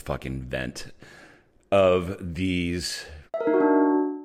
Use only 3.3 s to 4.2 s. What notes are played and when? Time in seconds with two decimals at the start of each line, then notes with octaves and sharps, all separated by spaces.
3.34 E5
3.41 A#4
3.47 D#4
3.54 F#4
3.60 D4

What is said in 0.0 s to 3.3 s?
fucking vent of these